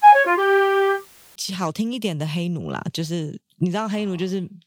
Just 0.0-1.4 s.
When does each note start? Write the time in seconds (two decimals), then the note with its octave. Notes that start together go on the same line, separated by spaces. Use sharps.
0.03 G#5
0.14 C#5
0.26 F4
0.38 G4